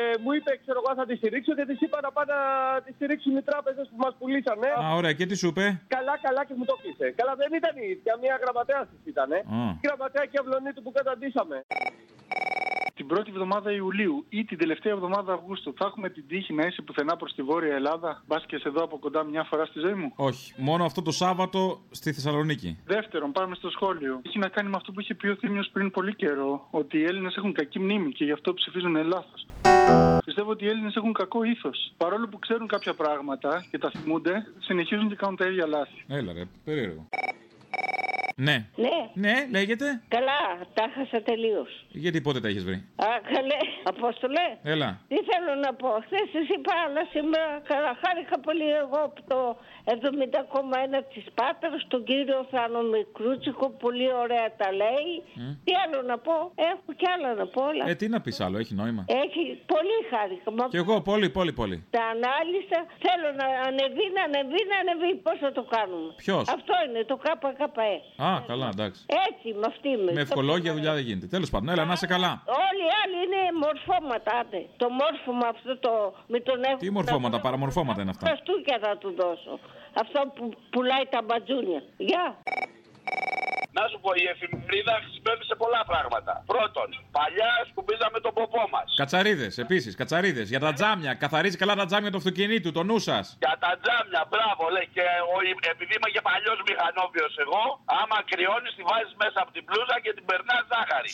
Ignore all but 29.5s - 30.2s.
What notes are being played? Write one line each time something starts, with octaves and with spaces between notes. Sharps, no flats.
G3 F#4
E2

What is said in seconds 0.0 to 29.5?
μου είπε, ξέρω εγώ, θα τη στηρίξω και της είπα να πάνε να τη στηρίξουν οι τράπεζες που μας πουλήσανε. Α, ωραία, και τι σου είπε; Καλά, καλά και μου το κλείσε. Καλά, δεν ήταν η ίδια, μια γραμματέα της ήταν. Α. Γραμματέα και αυλονίτου που καταντήσαμε. Την πρώτη εβδομάδα Ιουλίου ή την τελευταία εβδομάδα Αυγούστου θα έχουμε την τύχη να είσαι πουθενά προς τη Βόρεια Ελλάδα. Μπας και σε δω από κοντά μια φορά στη ζωή μου. Όχι, μόνο αυτό το Σάββατο στη Θεσσαλονίκη. Δεύτερον, πάμε στο σχόλιο. Έχει να κάνει με αυτό που είχε πει ο Θήμιος πριν πολύ καιρό, ότι οι Έλληνες έχουν κακή μνήμη και γι' αυτό ψηφίζουν λάθος.